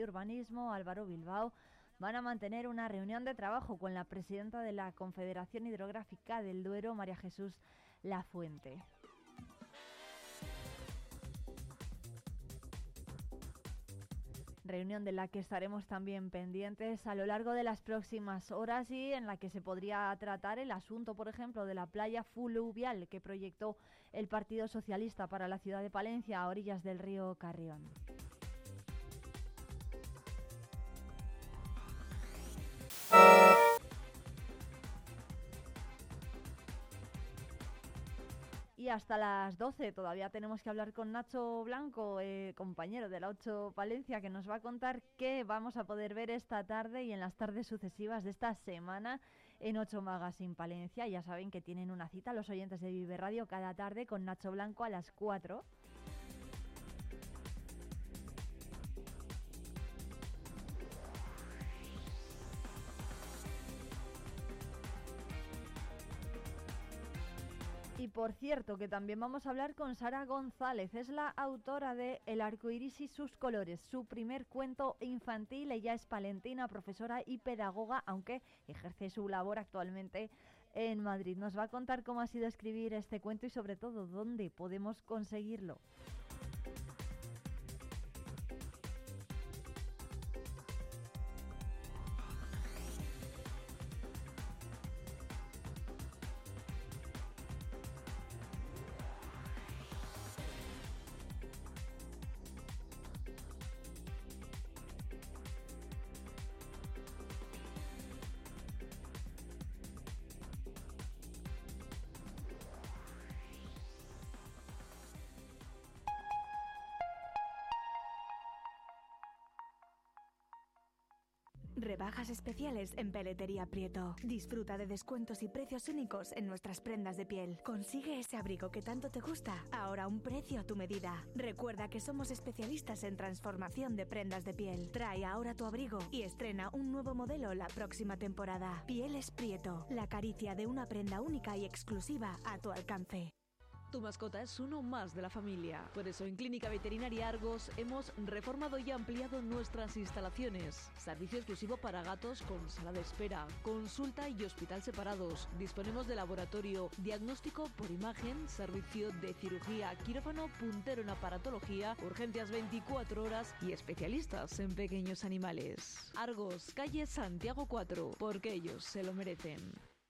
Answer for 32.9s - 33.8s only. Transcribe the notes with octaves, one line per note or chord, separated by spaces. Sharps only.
F#3 G#3 A#4 D5 E5 E6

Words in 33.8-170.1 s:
Y hasta las 12 todavía tenemos que hablar con Nacho Blanco, eh, compañero de la 8 Palencia, que nos va a contar qué vamos a poder ver esta tarde y en las tardes sucesivas de esta semana en 8 Magazine Palencia. Ya saben que tienen una cita los oyentes de Vive Radio cada tarde con Nacho Blanco a las 4. Y por cierto, que también vamos a hablar con Sara González, es la autora de El arco iris y sus colores, su primer cuento infantil. Ella es palentina, profesora y pedagoga, aunque ejerce su labor actualmente en Madrid. Nos va a contar cómo ha sido escribir este cuento y, sobre todo, dónde podemos conseguirlo. Rebajas especiales en Peletería Prieto. Disfruta de descuentos y precios únicos en nuestras prendas de piel. Consigue ese abrigo que tanto te gusta, ahora un precio a tu medida. Recuerda que somos especialistas en transformación de prendas de piel. Trae ahora tu abrigo y estrena un nuevo modelo la próxima temporada. Pieles Prieto, la caricia de una prenda única y exclusiva a tu alcance. Tu mascota es uno más de la familia. Por eso en Clínica Veterinaria Argos hemos reformado y ampliado nuestras instalaciones. Servicio exclusivo para gatos con sala de espera, consulta y hospital separados. Disponemos de laboratorio, diagnóstico por imagen, servicio de cirugía, quirófano puntero en aparatología, urgencias 24 horas y especialistas en pequeños animales. Argos, calle Santiago 4, porque ellos se lo merecen.